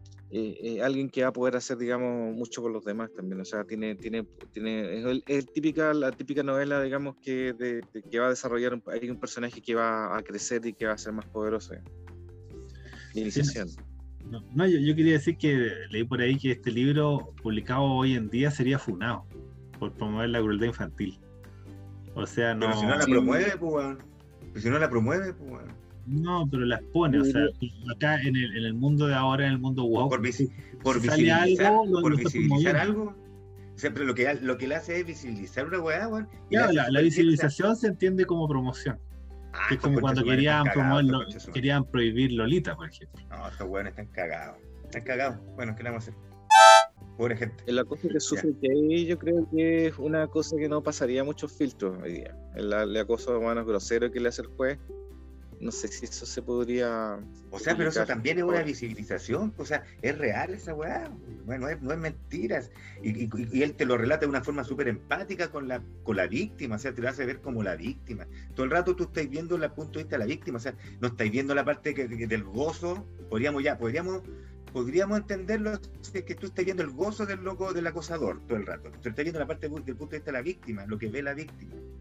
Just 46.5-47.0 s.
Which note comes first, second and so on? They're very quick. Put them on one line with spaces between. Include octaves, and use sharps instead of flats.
A5 G5 E5